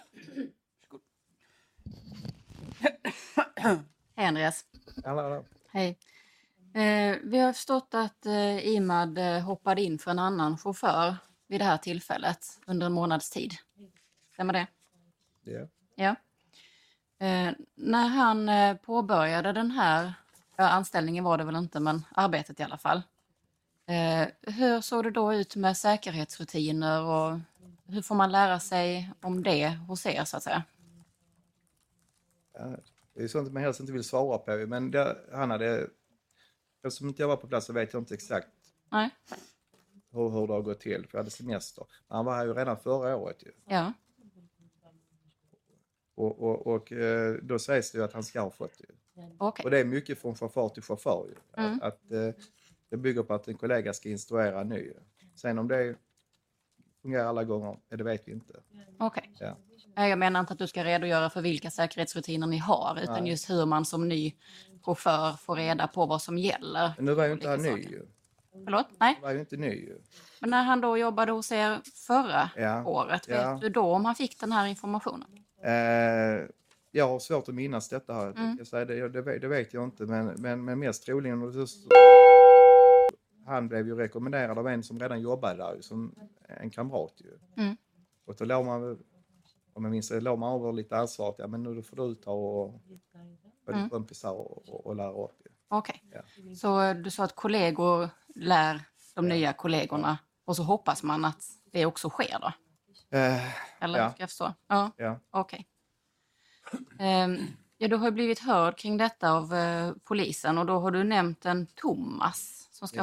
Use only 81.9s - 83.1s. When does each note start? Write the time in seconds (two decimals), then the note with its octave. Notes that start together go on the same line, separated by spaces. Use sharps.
81.91 B4 G5